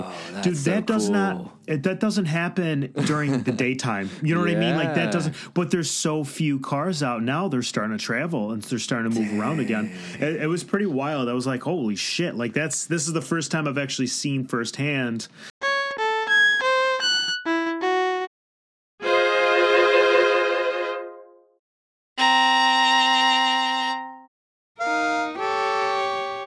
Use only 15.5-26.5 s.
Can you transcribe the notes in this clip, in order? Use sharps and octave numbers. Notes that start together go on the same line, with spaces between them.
C#5
A4
G#6
C5
F#6
E4
F#4
F4 G#4 C5 D#5
C4 A#5
D#4 A#4 F5
G4 A4 C#5